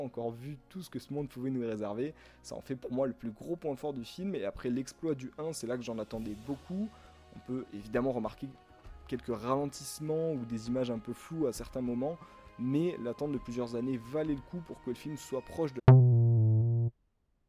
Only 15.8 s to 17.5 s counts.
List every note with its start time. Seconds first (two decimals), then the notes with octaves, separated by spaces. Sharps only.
15.88 C3
16.00 B2
16.12 A#2
16.37 A2
16.61 A#2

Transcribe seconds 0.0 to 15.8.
encore vu tout ce que ce monde pouvait nous réserver. Ça en fait pour moi le plus gros point fort du film, et après l'exploit du 1, c'est là que j'en attendais beaucoup. On peut évidemment remarquer quelques ralentissements ou des images un peu floues à certains moments, mais l'attente de plusieurs années valait le coup pour que le film soit proche de